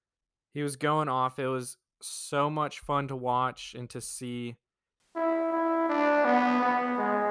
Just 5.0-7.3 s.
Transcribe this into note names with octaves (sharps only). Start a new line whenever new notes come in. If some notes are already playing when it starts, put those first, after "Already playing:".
E4
E4
D4
B3
B3
G#3